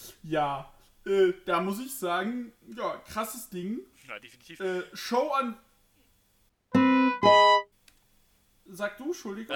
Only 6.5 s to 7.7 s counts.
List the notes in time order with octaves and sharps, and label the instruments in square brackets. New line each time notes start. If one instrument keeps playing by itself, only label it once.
[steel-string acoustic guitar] C4 [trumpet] B4
[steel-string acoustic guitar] G#4 D#5 [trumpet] B5